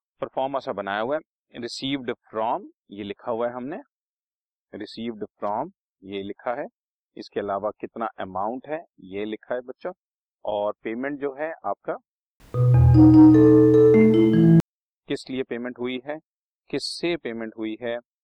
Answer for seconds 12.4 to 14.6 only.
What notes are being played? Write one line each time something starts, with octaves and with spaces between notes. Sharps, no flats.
B2
E2
D#4
D#4
A4
A4
A4
A3
E4
E3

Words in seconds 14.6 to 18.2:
किस लिए पेमेंट हुई है, किससे पेमेंट हुई है,